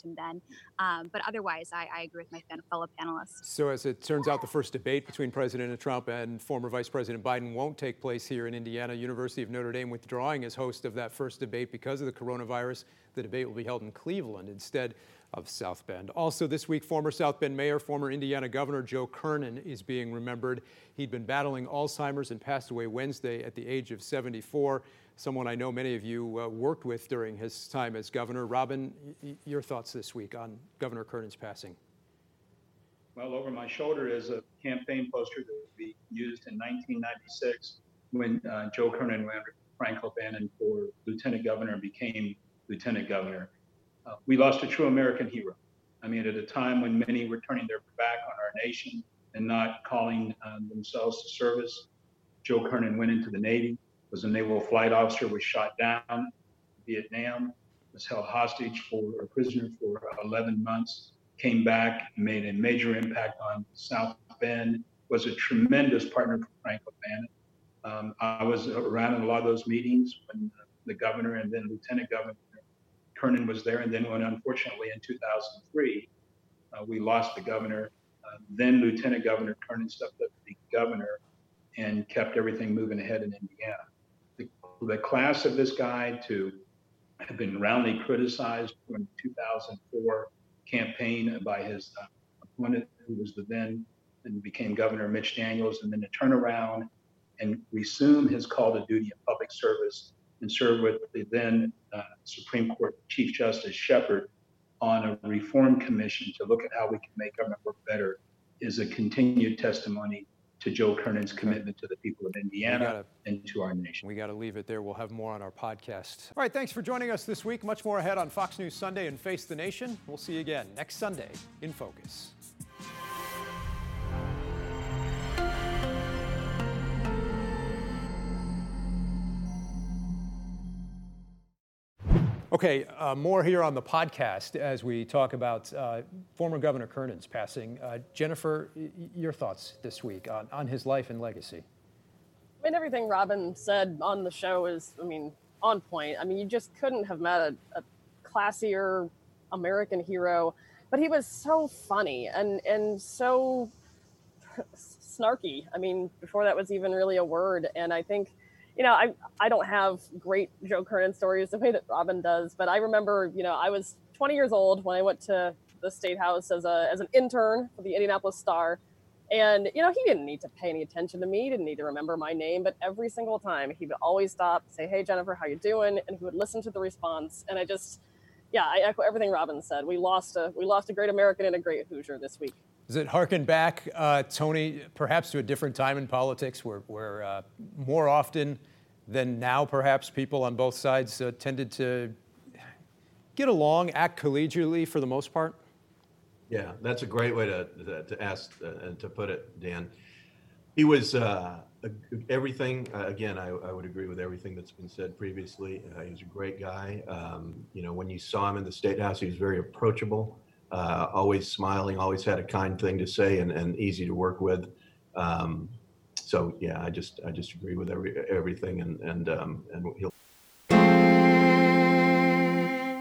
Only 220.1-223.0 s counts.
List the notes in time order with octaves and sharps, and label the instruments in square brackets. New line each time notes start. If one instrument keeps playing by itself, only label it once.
[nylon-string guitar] F3 G#3 A3 [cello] C4